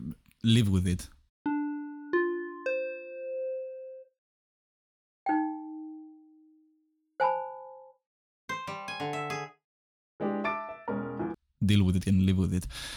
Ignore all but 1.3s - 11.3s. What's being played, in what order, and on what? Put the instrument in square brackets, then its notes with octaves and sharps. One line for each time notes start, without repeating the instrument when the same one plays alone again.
[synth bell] D4
F4
C5
[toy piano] D#4 G5
C5 G#5 A5 B5
[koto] C5
G3
G#5
D3
E5
G#4
[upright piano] E3 G#3 D4 G4
E5 A5 D6 A6 D7
E5
E1 G#3 C#4 A#4
E2 E3 F3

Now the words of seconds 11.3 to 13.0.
Deal with it and live with it.